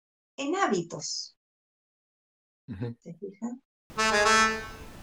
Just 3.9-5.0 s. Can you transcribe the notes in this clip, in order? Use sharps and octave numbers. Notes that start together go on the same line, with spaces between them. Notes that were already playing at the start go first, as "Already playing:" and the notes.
A3
G#3
A3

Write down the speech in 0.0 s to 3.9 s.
en hábitos. ¿Te fijas?